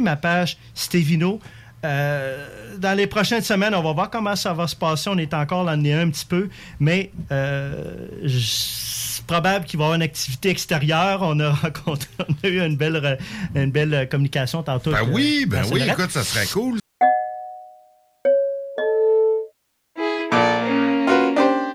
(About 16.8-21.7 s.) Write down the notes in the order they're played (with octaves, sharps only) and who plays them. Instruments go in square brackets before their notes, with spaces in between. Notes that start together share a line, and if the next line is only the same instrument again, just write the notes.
[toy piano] D#5 F#5
C#5
[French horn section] A4 [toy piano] D#5
[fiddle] E4 G#4
[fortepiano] A#1 A#2 [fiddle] A4 D5
[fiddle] A#3 C#4
[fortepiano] F4 F#4 B4
D4 G4 C5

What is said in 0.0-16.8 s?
ma page Stevino. Euh, dans les prochaines semaines, on va voir comment ça va se passer. On est encore nez un petit peu, mais euh, c'est probable qu'il va y avoir une activité extérieure. On a, rencontré- on a eu une belle, re- une belle communication tantôt. Ben oui, ben oui, écoute, ça serait cool,